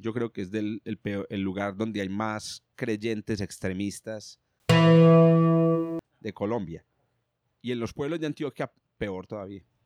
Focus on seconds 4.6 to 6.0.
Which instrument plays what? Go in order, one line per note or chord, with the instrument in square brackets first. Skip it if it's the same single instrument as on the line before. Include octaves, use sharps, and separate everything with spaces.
[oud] E3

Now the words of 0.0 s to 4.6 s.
Yo creo que es del, el, peor- el lugar donde hay más creyentes extremistas